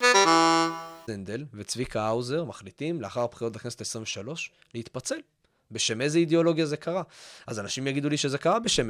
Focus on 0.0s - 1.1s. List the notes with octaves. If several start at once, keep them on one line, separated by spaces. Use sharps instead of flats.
B3
G3
E3